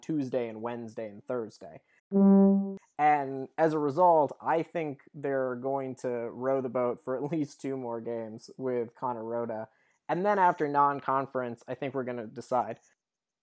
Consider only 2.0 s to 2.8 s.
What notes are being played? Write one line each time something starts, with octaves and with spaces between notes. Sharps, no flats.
G3